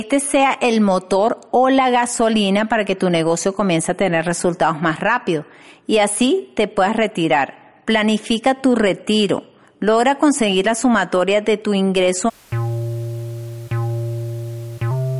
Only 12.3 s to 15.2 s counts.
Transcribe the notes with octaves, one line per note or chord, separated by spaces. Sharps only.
A#2
A#2
A#2
C3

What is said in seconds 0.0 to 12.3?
este sea el motor o la gasolina para que tu negocio comience a tener resultados más rápido y así te puedas retirar. Planifica tu retiro Logra conseguir la sumatoria de tu ingreso